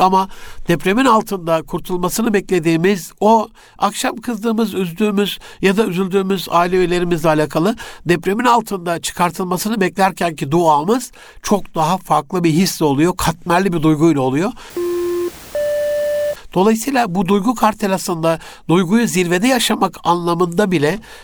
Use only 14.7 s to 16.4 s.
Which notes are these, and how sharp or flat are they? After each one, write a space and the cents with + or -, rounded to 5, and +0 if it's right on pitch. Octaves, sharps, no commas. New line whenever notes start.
F4 +5
D5 +5